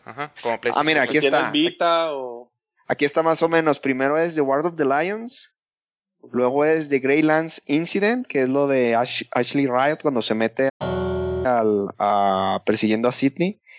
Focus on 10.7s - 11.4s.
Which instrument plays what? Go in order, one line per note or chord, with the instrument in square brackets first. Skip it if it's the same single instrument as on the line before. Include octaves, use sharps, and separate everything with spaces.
[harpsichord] E2 B2 F#3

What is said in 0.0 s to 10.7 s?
Ajá, como PlayStation Ah, mira, aquí está. Vita o. Aquí está más o menos. Primero es The Ward of the Lions. Luego es The Greylands Incident, que es lo de Ash- Ashley Riot cuando se mete